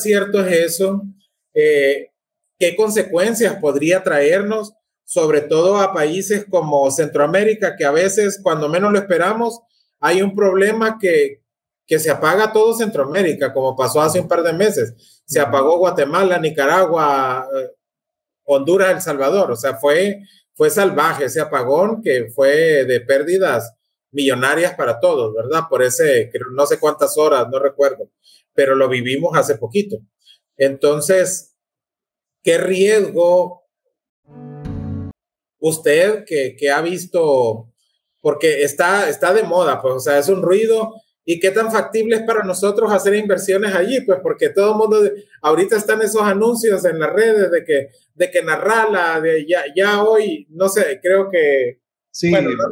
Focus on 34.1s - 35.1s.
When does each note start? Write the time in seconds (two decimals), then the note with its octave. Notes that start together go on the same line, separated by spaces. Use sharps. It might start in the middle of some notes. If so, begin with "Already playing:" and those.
34.27 D3 B3
34.65 F#2 A3 C#4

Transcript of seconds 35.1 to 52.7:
usted que, que ha visto, porque está, está de moda, pues, o sea, es un ruido ¿Y qué tan factible es para nosotros hacer inversiones allí? Pues porque todo el mundo, ahorita están esos anuncios en las redes de que, de que Narrala, de ya, ya hoy, no sé, creo que, sí, bueno, no